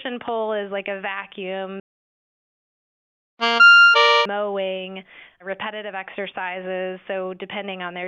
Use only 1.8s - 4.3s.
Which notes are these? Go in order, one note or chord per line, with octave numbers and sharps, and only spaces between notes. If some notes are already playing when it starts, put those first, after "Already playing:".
A#3
F6
A#4 D5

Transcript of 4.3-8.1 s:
mowing, repetitive exercises. So depending on their